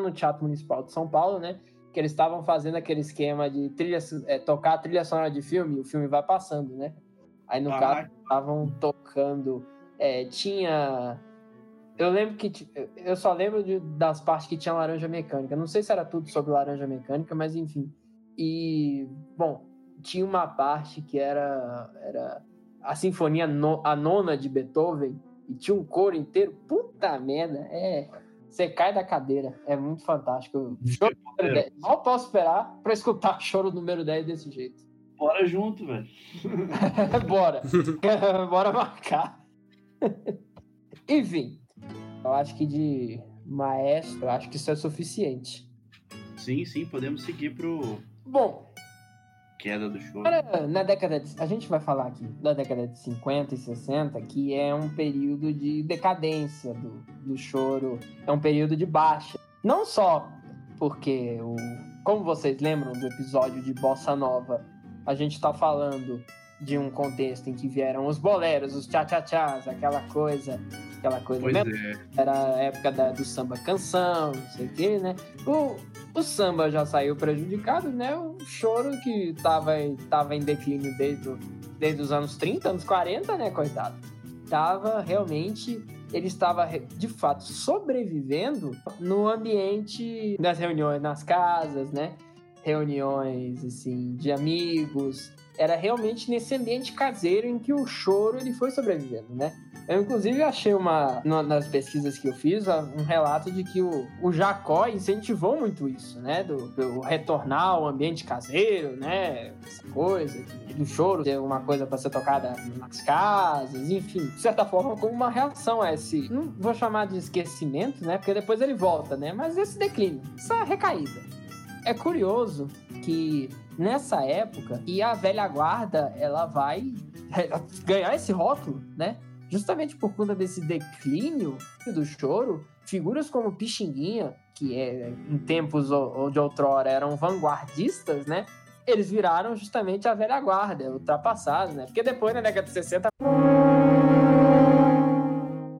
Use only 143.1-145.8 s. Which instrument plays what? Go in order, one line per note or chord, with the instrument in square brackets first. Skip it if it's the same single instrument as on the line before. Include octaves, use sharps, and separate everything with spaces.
[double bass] D#3 C4 [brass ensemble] C#4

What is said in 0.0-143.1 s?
no Teatro Municipal de São Paulo, né? Que eles estavam fazendo aquele esquema de trilha, é, tocar a trilha sonora de filme, e o filme vai passando, né? Aí no Ah, caso estavam tocando. é, tinha. Eu lembro que. Eu só lembro de- das partes que tinha laranja mecânica. Não sei se era tudo sobre laranja mecânica, mas enfim. E. Bom, tinha uma parte que era. Era a sinfonia no- a nona de Beethoven. E tinha um coro inteiro. Puta merda. É. Você cai da cadeira. É muito fantástico. Choro número 10. Mal posso esperar pra escutar choro número 10 desse jeito. Bora junto, velho. Bora. Bora marcar. Enfim, eu acho que de maestro, acho que isso é suficiente. Sim, sim, podemos seguir pro. Bom, queda do choro. Na década de, a gente vai falar aqui da década de 50 e 60, que é um período de decadência do, do choro, é um período de baixa. Não só porque, o, como vocês lembram do episódio de Bossa Nova, a gente está falando de um contexto em que vieram os boleros, os tchá-tchá-tchás, aquela coisa, aquela coisa Pois mesmo. é. Era a época da- do samba canção, não sei o quê, né? O, o samba já saiu prejudicado, né? O choro que tava, em- tava em declínio desde, o- desde os anos 30, anos 40, né, coitado? Tava realmente. Ele estava de fato sobrevivendo no ambiente das reuniões nas casas, né? Reuniões assim de amigos. Era realmente nesse ambiente caseiro em que o choro ele foi sobrevivendo, né? Eu, inclusive, achei uma. das pesquisas que eu fiz, um relato de que o, o Jacó incentivou muito isso, né? Do, do retornar ao ambiente caseiro, né? Essa coisa, do choro ter uma coisa para ser tocada nas casas, enfim, de certa forma, como uma reação a esse. Não vou chamar de esquecimento, né? Porque depois ele volta, né? Mas esse declínio, essa recaída. É curioso que nessa época e a velha guarda ela vai ganhar esse rótulo, né? Justamente por conta desse declínio do choro, figuras como Pixinguinha, que é, em tempos o- de outrora eram vanguardistas, né? Eles viraram justamente a velha guarda, ultrapassados, né? Porque depois, na década de 60,